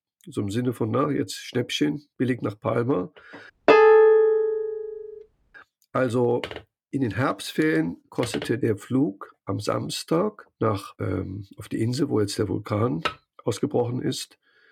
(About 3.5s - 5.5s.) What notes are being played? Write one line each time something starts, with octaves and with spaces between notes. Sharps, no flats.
G#4 A4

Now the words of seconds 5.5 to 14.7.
Also in den Herbstferien kostete der Flug am Samstag nach ähm, auf die Insel, wo jetzt der Vulkan ausgebrochen ist,